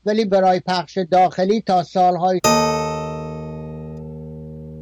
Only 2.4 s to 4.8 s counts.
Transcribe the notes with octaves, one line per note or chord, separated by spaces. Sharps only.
D#2 A4 D#5